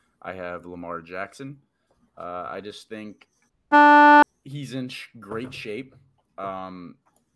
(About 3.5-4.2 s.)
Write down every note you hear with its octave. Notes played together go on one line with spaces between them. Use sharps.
D4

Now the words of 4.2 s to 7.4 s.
he's in sh- great shape. Um,